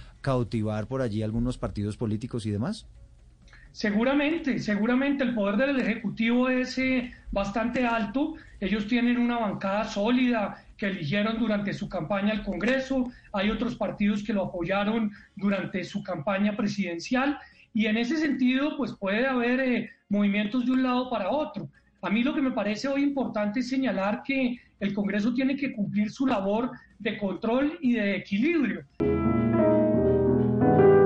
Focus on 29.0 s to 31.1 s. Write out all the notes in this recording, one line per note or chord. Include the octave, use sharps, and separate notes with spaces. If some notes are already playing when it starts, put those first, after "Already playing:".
Already playing: E2 C#3 G#3 E4
A#2 G#3
E4
A#2 G#3 D#4
E2 B2 G3
B2 G#3
G2 D#3 G#3 B3
G4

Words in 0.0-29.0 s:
cautivar por allí algunos partidos políticos y demás? Seguramente, seguramente el poder del Ejecutivo es eh, bastante alto. Ellos tienen una bancada sólida que eligieron durante su campaña al Congreso. Hay otros partidos que lo apoyaron durante su campaña presidencial. Y en ese sentido, pues puede haber eh, movimientos de un lado para otro. A mí lo que me parece hoy importante es señalar que el Congreso tiene que cumplir su labor de control y de equilibrio